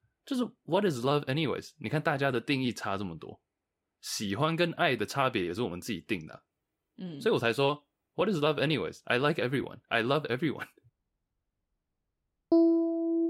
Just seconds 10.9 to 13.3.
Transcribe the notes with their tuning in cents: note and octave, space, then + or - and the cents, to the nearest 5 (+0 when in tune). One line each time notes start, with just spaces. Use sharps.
E4 +15